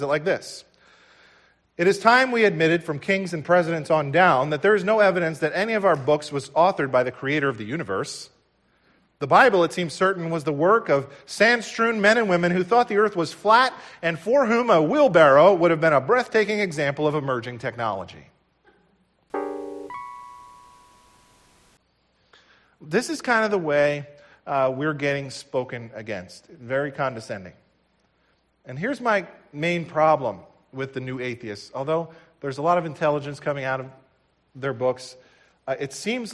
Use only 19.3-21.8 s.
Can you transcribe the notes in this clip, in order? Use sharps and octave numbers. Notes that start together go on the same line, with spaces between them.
D4 G4 G#4 A#4 C#5
B5 C#6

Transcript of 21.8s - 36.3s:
This is kind of the way uh, we're getting spoken against. Very condescending. And here's my main problem with the new atheists. Although there's a lot of intelligence coming out of their books, uh, it seems